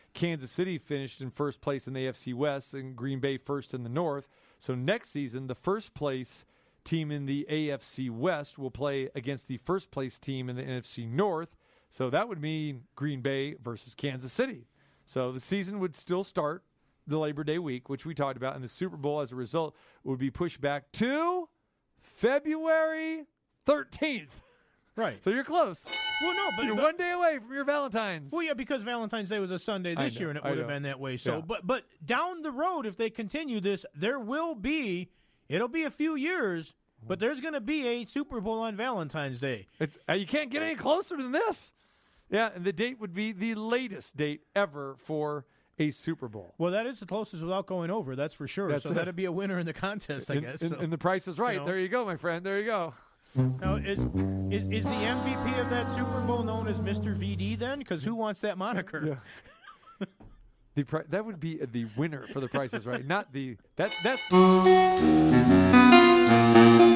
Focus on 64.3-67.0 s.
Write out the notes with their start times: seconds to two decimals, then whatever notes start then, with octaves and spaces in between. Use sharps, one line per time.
64.32 F#3
64.65 F#4
64.99 D#2
65.31 B2
65.48 F#2
65.73 B3
65.92 F4
66.28 A#2
66.54 A#2
66.79 F4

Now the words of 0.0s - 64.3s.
Kansas City finished in first place in the AFC West and Green Bay first in the North. So next season, the first place team in the AFC West will play against the first place team in the NFC North. So that would mean Green Bay versus Kansas City. So the season would still start the Labor Day week, which we talked about, and the Super Bowl as a result would be pushed back to February 13th. Right. So you're close. well, no, but You're but- one day away from your Valentine's. Well, yeah, because Valentine's Day was a Sunday this know, year, and it would have been that way. So, Yeah. but but down the road, if they continue this, there will be. It'll be a few years, but there's going to be a Super Bowl on Valentine's Day. It's uh, you can't get any closer than this. Yeah, and the date would be the latest date ever for a Super Bowl. Well, that is the closest without going over. That's for sure. That's so it. that'd be a winner in the contest, I And, guess. and- So, the price is right. know. There you go, my friend. There you go. now, is, is is the MVP of that Super Bowl known as Mr. VD then? Because who wants that moniker? The pri- that would be the winner for the prices right, not the that that's